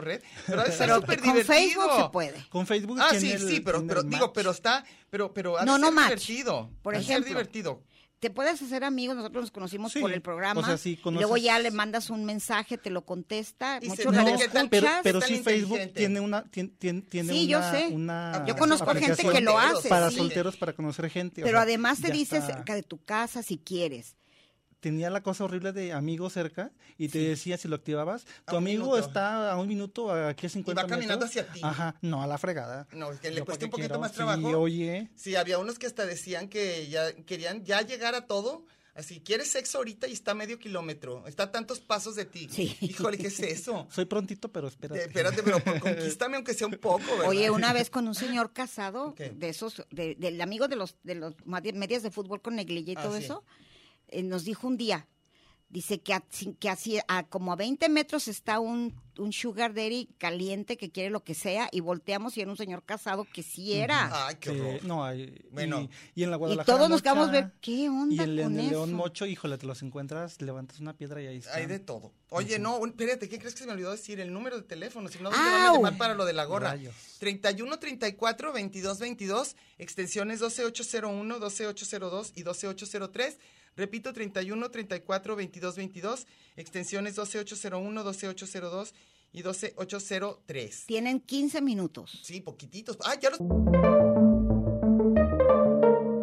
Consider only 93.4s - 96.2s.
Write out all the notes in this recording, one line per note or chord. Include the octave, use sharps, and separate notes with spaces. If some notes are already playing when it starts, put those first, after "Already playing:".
Already playing: F3 A3
D2
F3
C5
A3 D5
A2
A3
A1
A2
A2
A3
A3
D#2 D#5
D#2
C5
A3 D5
D3
A3 A#4